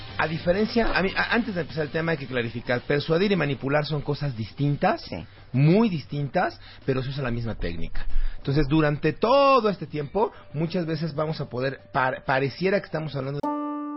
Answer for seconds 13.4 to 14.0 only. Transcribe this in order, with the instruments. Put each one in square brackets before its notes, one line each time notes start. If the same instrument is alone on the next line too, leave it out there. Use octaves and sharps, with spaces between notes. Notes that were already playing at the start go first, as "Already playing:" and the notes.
[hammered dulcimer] D4